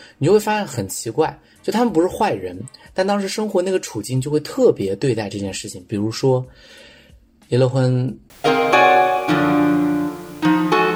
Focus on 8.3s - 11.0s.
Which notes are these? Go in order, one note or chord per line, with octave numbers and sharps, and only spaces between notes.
C3 C4 G#4 A#4 D#5 F5
F#4 C#5 D5 F#5 G#5
F#2 A#2 D3 F3 D4
F3 D#4
G#3 F#4 A4 G#5